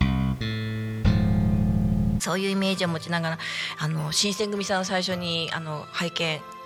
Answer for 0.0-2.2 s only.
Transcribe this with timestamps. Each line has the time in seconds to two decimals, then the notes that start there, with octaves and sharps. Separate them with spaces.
0.01 C2
0.41 A2
1.04 D#1 G#2 F3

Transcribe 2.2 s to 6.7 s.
そういうイメージを持ちながらあの新選組さんを最初にあの拝見